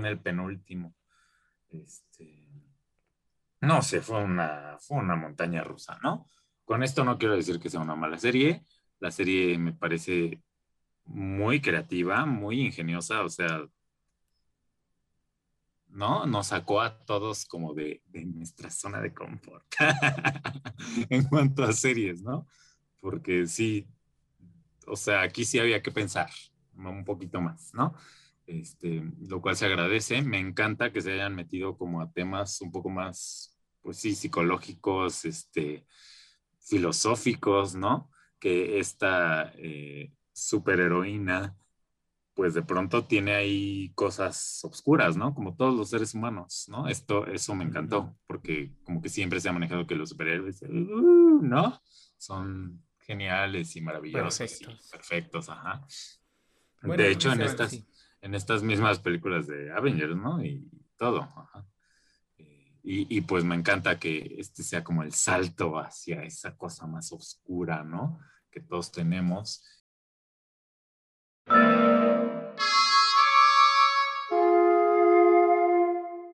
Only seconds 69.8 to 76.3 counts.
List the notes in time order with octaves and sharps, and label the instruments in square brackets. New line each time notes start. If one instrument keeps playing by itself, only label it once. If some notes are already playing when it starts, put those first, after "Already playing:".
[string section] E3 G#3 C4 [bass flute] A#3 [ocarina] D5 [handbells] E6 F6 A6
[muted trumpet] G#4 [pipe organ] C#6 E6
[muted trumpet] C#5 [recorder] D6
[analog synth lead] F4 [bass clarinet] G#4 [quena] F5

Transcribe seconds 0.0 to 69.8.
en el penúltimo. Este, no sé, fue una, fue una montaña rusa, ¿no? Con esto no quiero decir que sea una mala serie, la serie me parece muy creativa, muy ingeniosa, o sea, ¿no? Nos sacó a todos como de, de nuestra zona de confort en cuanto a series, ¿no? Porque sí, o sea, aquí sí había que pensar un poquito más, ¿no? Este, lo cual se agradece. Me encanta que se hayan metido como a temas un poco más, pues sí, psicológicos, este, filosóficos, ¿no? Que esta eh, superheroína pues de pronto tiene ahí cosas oscuras, ¿no? Como todos los seres humanos, ¿no? Esto, eso me encantó, porque como que siempre se ha manejado que los superhéroes, uh, ¿no? Son geniales y maravillosos perfectos. y perfectos, ajá. de hecho, en estas, en estas mismas películas de Avengers, ¿no? Y todo, ajá. Y, y, pues me encanta que este sea como el salto hacia esa cosa más oscura, ¿no? Que todos tenemos.